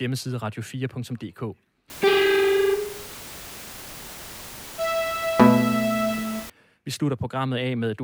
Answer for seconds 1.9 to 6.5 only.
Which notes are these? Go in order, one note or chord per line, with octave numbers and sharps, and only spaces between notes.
G4 G#4
E5
B2 A3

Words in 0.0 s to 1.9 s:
hjemmeside radio4.dk.